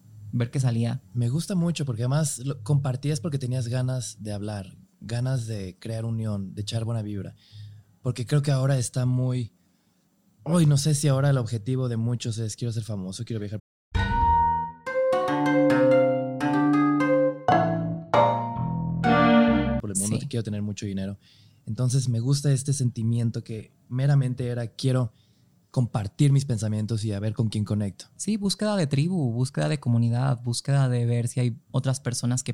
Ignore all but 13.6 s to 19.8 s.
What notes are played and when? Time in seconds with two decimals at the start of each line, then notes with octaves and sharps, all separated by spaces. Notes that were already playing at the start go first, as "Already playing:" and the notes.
13.95 A#1 G2 A#4 B4 A#5
14.09 D1
14.21 E2
14.86 C5
15.12 F#4
15.28 D3
15.46 C5
15.70 C3
15.91 F5
16.40 D3
16.53 G4
16.73 G#4
17.00 C5
17.48 A2 E3 D4 E4 F#5
18.14 A#2 F3 G#3 D5 A#5
18.56 E1
19.04 A#3 D4 F#5
19.47 C2 G#3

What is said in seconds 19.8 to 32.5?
por el mundo, Sí. quiero tener mucho dinero. Entonces me gusta este sentimiento que meramente era quiero compartir mis pensamientos y a ver con quién conecto. Sí, búsqueda de tribu, búsqueda de comunidad, búsqueda de ver si hay otras personas que